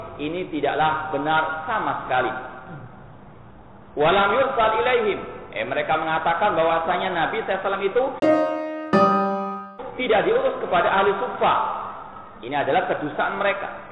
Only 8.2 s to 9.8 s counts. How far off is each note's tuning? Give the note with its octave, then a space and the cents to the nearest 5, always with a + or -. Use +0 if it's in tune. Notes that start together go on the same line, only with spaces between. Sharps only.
D#4 +0 C#5 -45 F5 +0
G3 +0 D5 +0 D#6 +0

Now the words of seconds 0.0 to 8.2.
ini tidaklah benar sama sekali Walam yursal ilaihim. Eh, mereka mengatakan bahwasanya Nabi SAW itu